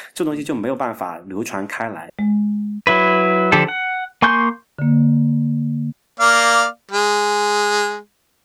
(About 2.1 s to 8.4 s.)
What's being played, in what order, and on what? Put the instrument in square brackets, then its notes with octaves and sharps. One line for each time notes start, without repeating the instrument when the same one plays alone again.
[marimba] G#3
[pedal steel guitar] F#3 E4 B4
D3 F3 G4 A4
F#5
A#3 G#5 C6 C#6 G6
[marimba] D3 A#3
[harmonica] A#3 D5 F5
G#3